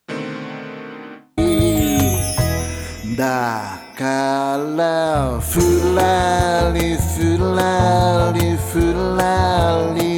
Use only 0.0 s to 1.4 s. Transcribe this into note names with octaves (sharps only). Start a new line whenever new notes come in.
B2 D3 D#3 A3 C4